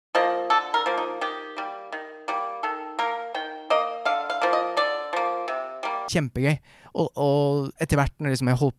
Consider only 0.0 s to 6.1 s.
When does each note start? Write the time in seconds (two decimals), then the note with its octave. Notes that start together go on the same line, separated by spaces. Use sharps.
0.15 F3 A#3 D#5
0.50 D3 A4
0.74 A#4
0.86 F3 A#3
0.98 D#4
1.21 D#3 G4
1.57 G3 A#3
1.92 D#3
2.28 G3 A#3
2.63 D#3 A4
2.99 A#3 A#4
3.34 D#3 G5
3.70 A#3 D#5
4.05 D3 F5
4.30 F5
4.42 F3 A#3
4.53 D#5
4.77 D3 D5
5.13 F3 A#3
5.48 C3
5.83 G3 A#3